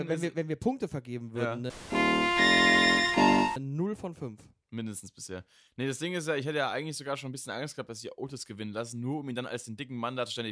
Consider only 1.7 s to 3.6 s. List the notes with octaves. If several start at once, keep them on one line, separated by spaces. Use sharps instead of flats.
D#1 F4
F1 A6 A#6
G1 A5 A#5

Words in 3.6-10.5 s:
eine 0 von 5. Mindestens bisher. Nee, das Ding ist ja, ich hätte ja eigentlich sogar schon ein bisschen Angst gehabt, dass sie Otis gewinnen lassen, nur um ihn dann als den dicken Mann darzustellen, der